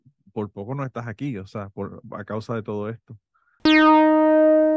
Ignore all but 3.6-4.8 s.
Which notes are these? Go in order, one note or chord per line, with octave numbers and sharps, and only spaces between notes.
D#4